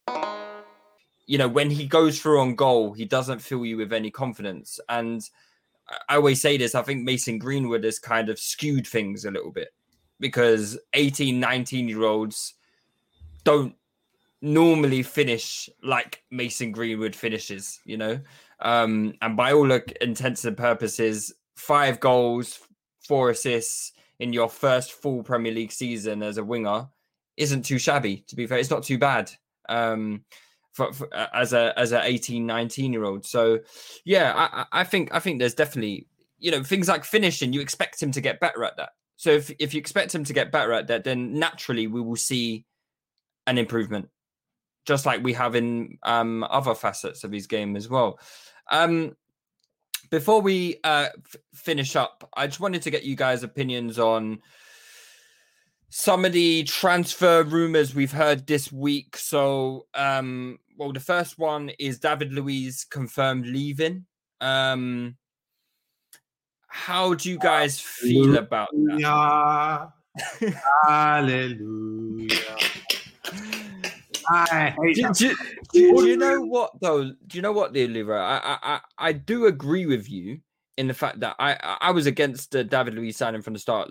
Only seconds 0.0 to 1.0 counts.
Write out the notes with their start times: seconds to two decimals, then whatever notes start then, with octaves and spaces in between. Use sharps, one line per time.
0.08 B3
0.15 D#3
0.23 G#3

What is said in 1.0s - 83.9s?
you know, when he goes through on goal, he doesn't fill you with any confidence. And I always say this, I think Mason Greenwood has kind of skewed things a little bit because 18, 19 year olds don't normally finish like Mason Greenwood finishes, you know? Um, and by all intents and purposes, five goals, four assists in your first full Premier League season as a winger isn't too shabby, to be fair. It's not too bad. Um, for, for, uh, as a as a 18 19 year old so yeah I, I think i think there's definitely you know things like finishing you expect him to get better at that so if, if you expect him to get better at that then naturally we will see an improvement just like we have in um, other facets of his game as well um, before we uh, f- finish up i just wanted to get you guys opinions on some of the transfer rumors we've heard this week. So, um, well, the first one is David Luiz confirmed leaving. Um, how do you guys feel about that? Hallelujah. do, do, do, do, you know what though? Do you know what, Leroy? I, I I do agree with you in the fact that I I was against the David Luiz signing from the start,